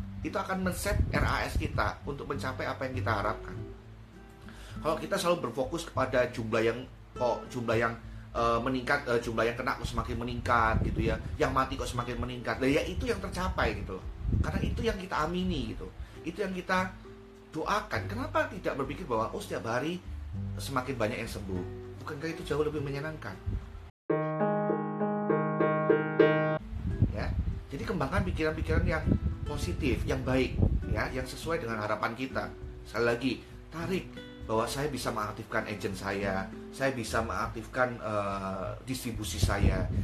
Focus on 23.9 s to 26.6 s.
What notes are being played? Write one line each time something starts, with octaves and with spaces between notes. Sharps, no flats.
D#3
G#3
D#3
G#3
D#3
D#3
D#3
D#3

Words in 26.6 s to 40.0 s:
Ya jadi kembangkan pikiran-pikiran yang positif yang baik ya yang sesuai dengan harapan kita. Sekali lagi tarik bahwa saya bisa mengaktifkan agent saya, saya bisa mengaktifkan uh, distribusi saya,